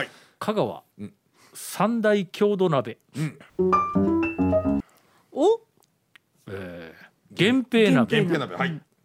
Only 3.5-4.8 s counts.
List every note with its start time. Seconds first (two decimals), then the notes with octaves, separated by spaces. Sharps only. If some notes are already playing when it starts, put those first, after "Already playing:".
3.59 F#3
3.73 D6
3.95 G2
4.07 E4
4.23 E7
4.38 F#2
4.52 D#5
4.65 C#2